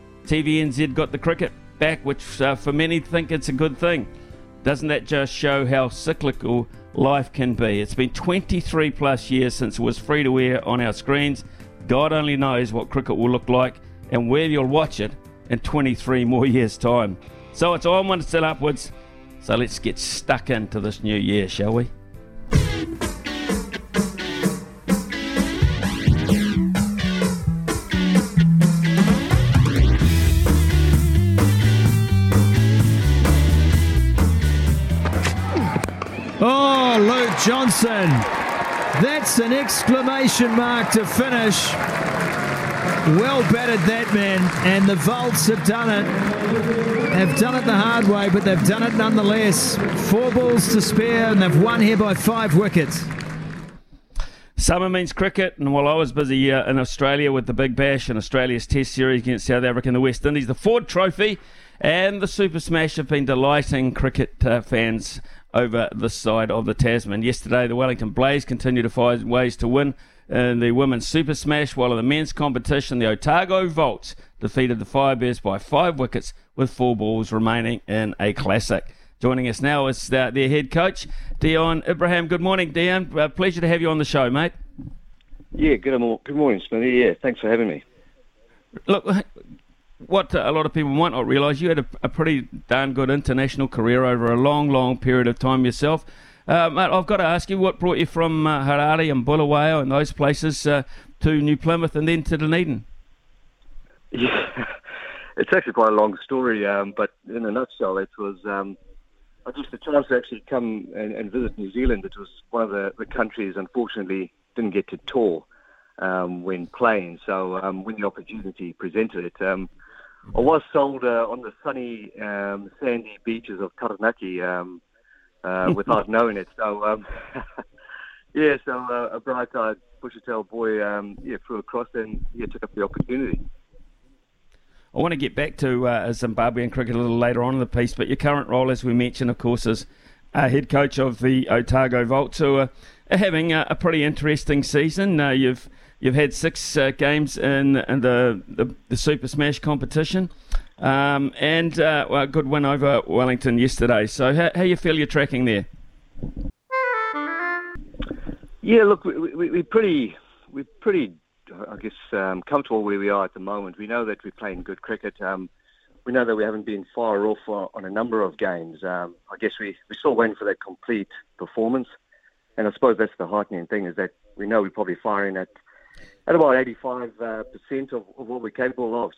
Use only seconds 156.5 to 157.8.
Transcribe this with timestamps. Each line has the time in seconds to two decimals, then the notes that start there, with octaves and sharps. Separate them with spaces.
156.72 C5
156.84 B4
156.94 A4
157.14 D4
157.27 E4
157.40 F4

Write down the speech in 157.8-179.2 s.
Yeah, look, we, we, we're pretty, we're pretty, I guess, um, comfortable where we are at the moment. We know that we're playing good cricket. Um, we know that we haven't been far off on a number of games. Um, I guess we, we're still waiting for that complete performance. And I suppose that's the heartening thing is that we know we're probably firing at at about 85% uh, of, of what we're capable of.